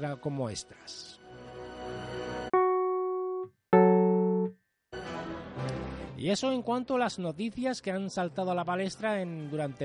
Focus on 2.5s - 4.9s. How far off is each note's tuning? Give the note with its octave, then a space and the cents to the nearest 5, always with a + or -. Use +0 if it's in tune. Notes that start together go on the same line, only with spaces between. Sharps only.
F#4 +0 C#6 +10
F#3 +0 A4 +0